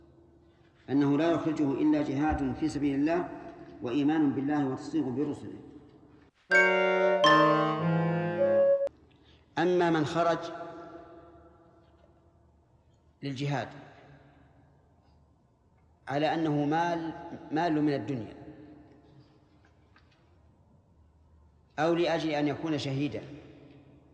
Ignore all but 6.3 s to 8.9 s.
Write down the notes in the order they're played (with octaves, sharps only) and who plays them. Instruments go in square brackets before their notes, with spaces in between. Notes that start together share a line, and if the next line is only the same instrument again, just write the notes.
[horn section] F#3 A#4 F5 [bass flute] D5 [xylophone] G6 C#7
[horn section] D#3 A3 [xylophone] C6 A6
[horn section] G#2 F3 [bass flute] E3
[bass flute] C#5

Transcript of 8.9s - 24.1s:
أما من خرج للجهاد على أنه مال مال من الدنيا أو لأجل أن يكون شهيدا